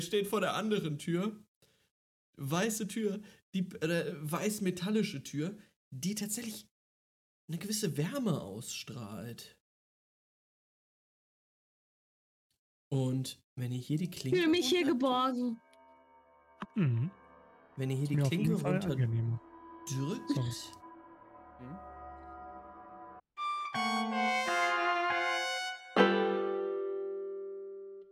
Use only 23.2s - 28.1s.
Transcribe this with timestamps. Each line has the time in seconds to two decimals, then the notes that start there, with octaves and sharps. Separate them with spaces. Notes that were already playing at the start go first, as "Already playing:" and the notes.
23.39 D6
23.74 A3 A#3 F#5 G5 C#6
24.13 C5 F#5
24.48 F4 F#4 G#4 F5
25.10 C5 F#5 G#5
25.96 G3 F4 G4 A4 B4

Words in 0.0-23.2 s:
steht vor der anderen Tür. Weiße Tür, die äh, weiß-metallische Tür, die tatsächlich eine gewisse Wärme ausstrahlt. Und wenn ihr hier die Klinke. Ich fühle mich hier geborgen. Mhm. Wenn ihr hier die Klinke runter drückt, mhm.